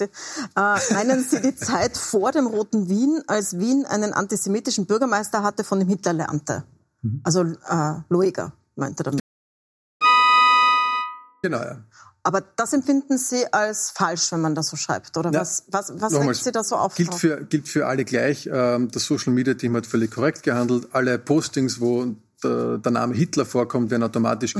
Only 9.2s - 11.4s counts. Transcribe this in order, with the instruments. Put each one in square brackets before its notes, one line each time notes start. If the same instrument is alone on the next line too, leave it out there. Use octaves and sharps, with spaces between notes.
[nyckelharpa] B5 D#6